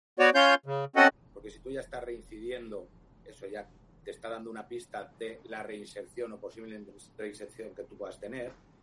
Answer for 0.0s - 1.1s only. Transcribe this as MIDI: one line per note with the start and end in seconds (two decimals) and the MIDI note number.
0.19 0.30 59
0.19 0.30 66
0.19 0.30 73
0.19 0.30 74
0.35 0.55 61
0.35 0.55 65
0.35 0.55 73
0.35 0.55 84
0.35 0.55 91
0.66 0.85 49
0.96 1.07 60
0.96 1.07 61
0.96 1.07 66
0.96 1.07 69
0.96 1.07 75
0.96 1.07 78